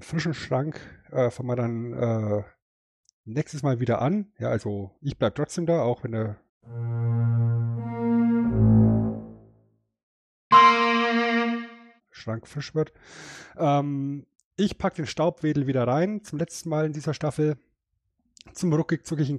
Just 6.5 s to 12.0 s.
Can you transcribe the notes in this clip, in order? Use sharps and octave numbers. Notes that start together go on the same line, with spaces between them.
A#2
A#3
A1
A#3 C6 E6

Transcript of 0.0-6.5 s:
frischen Schrank äh, fangen wir dann äh, nächstes Mal wieder an. Ja, also ich bleib trotzdem da, auch wenn der